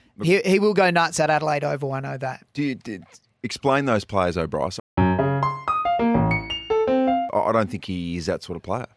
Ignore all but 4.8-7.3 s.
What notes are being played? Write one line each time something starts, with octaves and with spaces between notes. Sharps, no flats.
F#2
C#3
C6
D#6
F5
A#3
A1
C#7
F7
A4
C4
F5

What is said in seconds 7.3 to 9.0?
I, I don't think he is that sort of player.